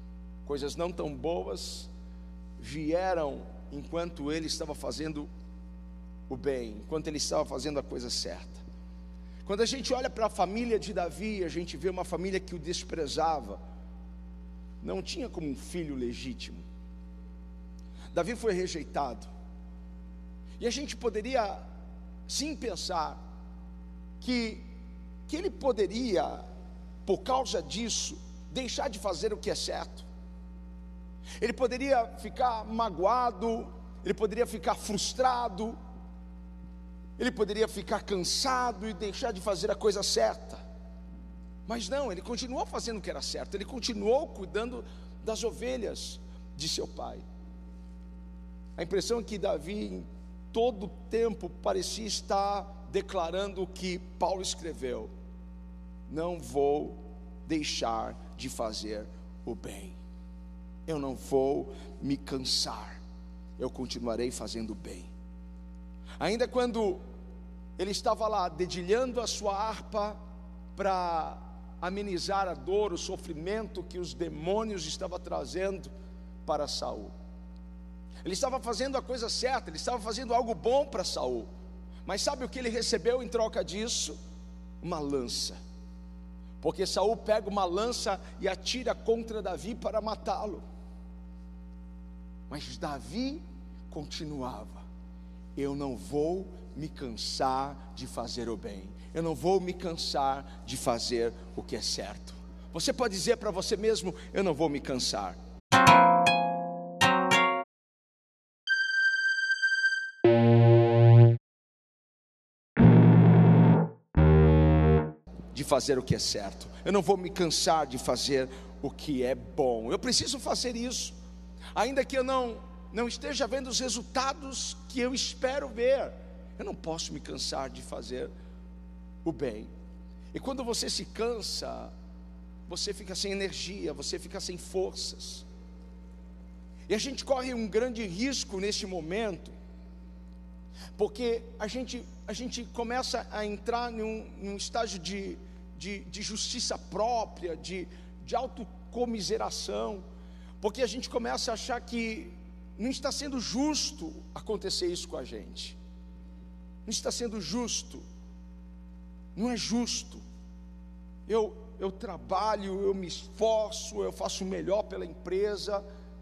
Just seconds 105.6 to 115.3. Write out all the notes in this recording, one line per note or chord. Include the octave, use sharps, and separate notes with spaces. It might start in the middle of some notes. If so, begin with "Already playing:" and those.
F#3 C4 F4 F#4
F3 A#3 E4 B4
G#5
F#3 C4 A#5
A#4 C#5 F5
G6
A#2
A#2 E3 F3 A#3
D#2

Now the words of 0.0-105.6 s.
Coisas não tão boas vieram enquanto ele estava fazendo o bem, enquanto ele estava fazendo a coisa certa. Quando a gente olha para a família de Davi, a gente vê uma família que o desprezava, não tinha como um filho legítimo. Davi foi rejeitado. E a gente poderia sim pensar que, que ele poderia, por causa disso, deixar de fazer o que é certo. Ele poderia ficar magoado, ele poderia ficar frustrado, ele poderia ficar cansado e deixar de fazer a coisa certa. Mas não, ele continuou fazendo o que era certo, ele continuou cuidando das ovelhas de seu pai. A impressão é que Davi, em todo tempo, parecia estar declarando o que Paulo escreveu: Não vou deixar de fazer o bem, eu não vou me cansar, eu continuarei fazendo bem. Ainda quando ele estava lá dedilhando a sua harpa para amenizar a dor, o sofrimento que os demônios estavam trazendo para Saul. Ele estava fazendo a coisa certa, ele estava fazendo algo bom para Saul. Mas sabe o que ele recebeu em troca disso? Uma lança. Porque Saul pega uma lança e atira contra Davi para matá-lo. Mas Davi continuava eu não vou me cansar de fazer o bem, eu não vou me cansar de fazer o que é certo. Você pode dizer para você mesmo: eu não vou me cansar